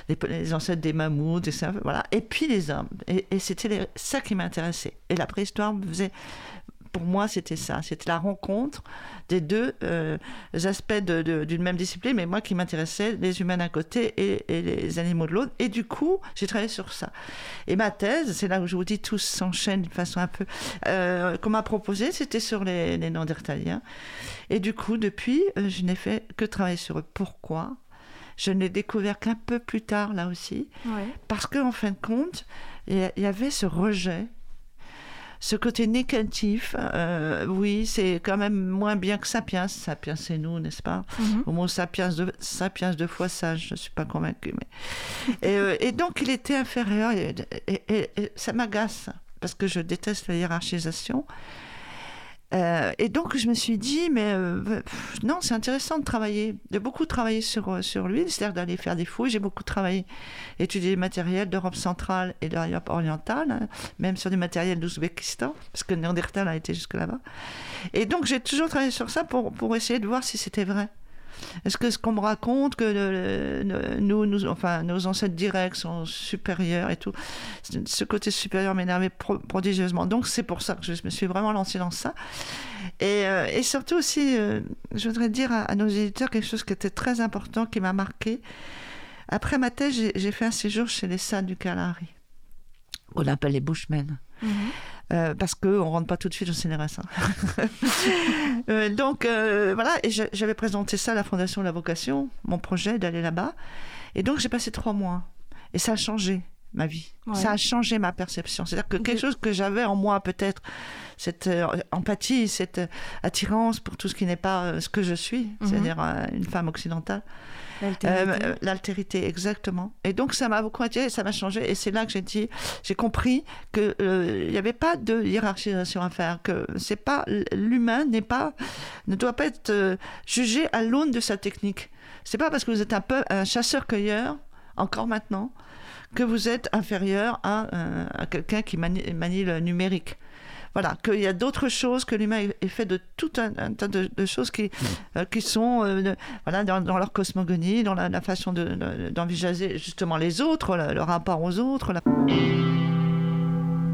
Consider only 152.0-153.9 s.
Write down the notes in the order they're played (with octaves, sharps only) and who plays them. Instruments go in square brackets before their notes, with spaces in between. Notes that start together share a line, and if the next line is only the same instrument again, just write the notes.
[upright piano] D3
C#3
[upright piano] C3 [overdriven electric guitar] E3